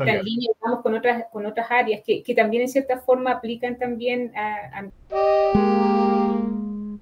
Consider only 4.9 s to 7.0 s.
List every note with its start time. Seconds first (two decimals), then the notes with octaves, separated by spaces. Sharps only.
5.13 G4 D5 D#5
5.55 G#3 A#3